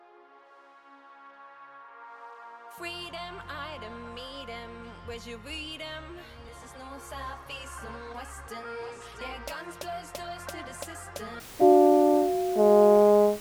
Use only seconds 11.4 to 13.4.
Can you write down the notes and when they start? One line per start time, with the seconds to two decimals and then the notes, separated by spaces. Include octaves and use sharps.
11.60 D4 F#4 F5
12.57 G#3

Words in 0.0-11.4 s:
Freedom, item, meet 'em. Where's your read 'em? This is no southeast and western. Yeah, guns blows doors to the system.